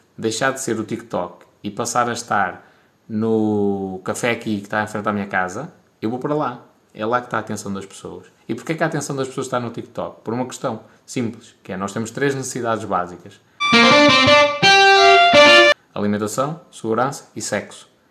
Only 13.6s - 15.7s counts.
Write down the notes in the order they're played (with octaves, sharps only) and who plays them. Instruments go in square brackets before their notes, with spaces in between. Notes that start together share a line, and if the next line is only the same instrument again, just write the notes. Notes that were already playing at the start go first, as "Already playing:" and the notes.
Already playing: [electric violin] D6
[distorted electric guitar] A#3
C4
D4
C4
D4
[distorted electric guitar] G4 [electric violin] G5
[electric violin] F5
[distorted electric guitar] D4 [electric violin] D5
[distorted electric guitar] F4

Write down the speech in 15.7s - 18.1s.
Alimentação, segurança e sexo.